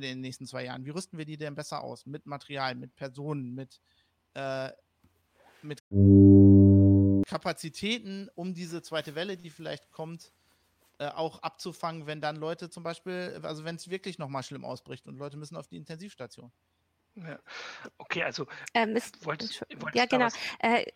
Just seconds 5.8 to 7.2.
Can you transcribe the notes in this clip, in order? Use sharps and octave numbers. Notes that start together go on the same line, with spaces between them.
G2